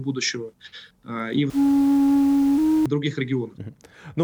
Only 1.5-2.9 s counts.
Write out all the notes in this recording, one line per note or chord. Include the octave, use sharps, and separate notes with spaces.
C#4
D#4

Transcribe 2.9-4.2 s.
других регионах. Ну